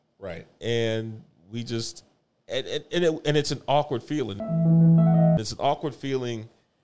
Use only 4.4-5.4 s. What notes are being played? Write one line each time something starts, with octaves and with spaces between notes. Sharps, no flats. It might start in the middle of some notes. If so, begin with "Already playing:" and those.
Already playing: A3 E5
E3
E3
E3
A3 E5
F#5
E3 D#5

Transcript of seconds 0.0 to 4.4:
Right. and we just and and and, it, and it's an awkward feeling.